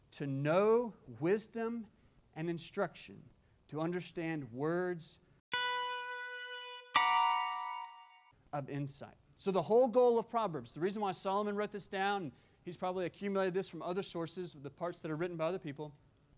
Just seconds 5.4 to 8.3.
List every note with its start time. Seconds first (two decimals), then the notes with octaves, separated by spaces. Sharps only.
5.54 B4
6.96 F#5 A#5 B5 D6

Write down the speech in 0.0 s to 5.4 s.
to know wisdom and instruction to understand words